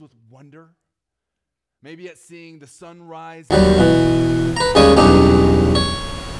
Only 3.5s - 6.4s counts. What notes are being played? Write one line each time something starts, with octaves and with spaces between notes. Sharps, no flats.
D#2 F#3 G3
B2 E3
B4 A#5
D#2 C#3 G3 G#3 C#5 D#6
B1 E2 G2 C#4 D#4 G4
C#5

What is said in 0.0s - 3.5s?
with wonder? Maybe at seeing the sunrise